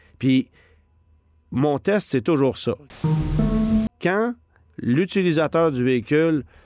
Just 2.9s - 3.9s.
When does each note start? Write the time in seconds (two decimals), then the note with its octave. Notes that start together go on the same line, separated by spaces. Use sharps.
3.04 D#3
3.20 E1
3.39 A3
3.69 F#1